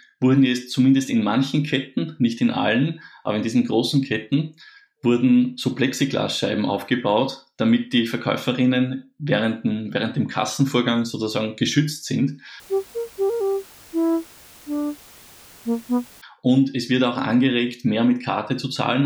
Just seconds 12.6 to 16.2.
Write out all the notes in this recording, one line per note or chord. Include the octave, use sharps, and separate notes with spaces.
G4
A#4
G4
A#4
G4
E4
D4
A#3
B3